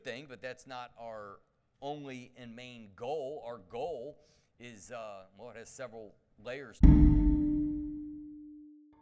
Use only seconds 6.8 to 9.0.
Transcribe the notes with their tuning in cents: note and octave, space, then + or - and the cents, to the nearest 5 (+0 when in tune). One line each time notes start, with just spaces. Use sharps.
D4 +30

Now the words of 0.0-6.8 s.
thing, but that's not our only and main goal. Our goal is, uh, well, it has several layers